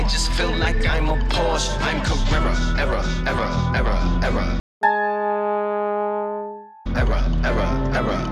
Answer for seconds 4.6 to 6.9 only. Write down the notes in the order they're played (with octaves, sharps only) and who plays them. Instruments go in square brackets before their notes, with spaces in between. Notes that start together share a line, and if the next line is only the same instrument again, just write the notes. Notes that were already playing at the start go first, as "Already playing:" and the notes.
[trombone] G#3 [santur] G#5 A5